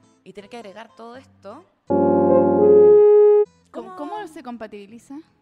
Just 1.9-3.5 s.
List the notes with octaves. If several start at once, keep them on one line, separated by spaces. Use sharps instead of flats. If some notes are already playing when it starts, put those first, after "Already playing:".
Already playing: G2 F3 A#3 C#4
C5
G#4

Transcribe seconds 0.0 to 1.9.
y tener que agregar todo esto.